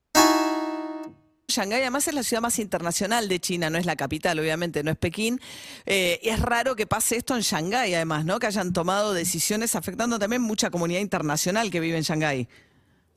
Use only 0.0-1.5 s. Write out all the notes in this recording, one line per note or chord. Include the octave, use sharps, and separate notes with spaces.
D#4 E4 F#4 G#5 A5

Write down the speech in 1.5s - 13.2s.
Shanghái además es la ciudad más internacional de China, no es la capital, obviamente, no es Pekín. Eh, y es raro que pase esto en Shanghái, además, ¿no? Que hayan tomado decisiones afectando también mucha comunidad internacional que vive en Shanghái.